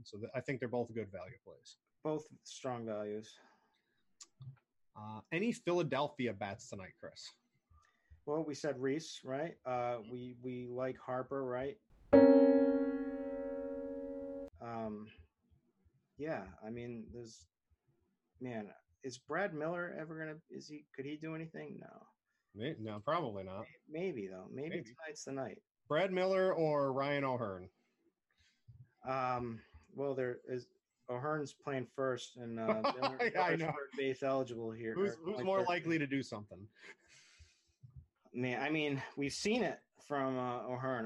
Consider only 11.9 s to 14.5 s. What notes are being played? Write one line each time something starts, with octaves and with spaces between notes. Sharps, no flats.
C4 C#4 A#4